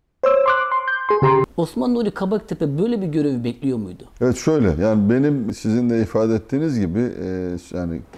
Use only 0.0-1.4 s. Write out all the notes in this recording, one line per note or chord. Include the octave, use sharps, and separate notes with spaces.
C5 C#5 E6
C6 D6 F#6
C6
G6
G#4 C6
C#3 G4 A#5 C6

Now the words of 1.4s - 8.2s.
Osman Nuri Kabaktepe böyle bir görevi bekliyor muydu? Evet şöyle yani benim sizin de ifade ettiğiniz gibi e, yani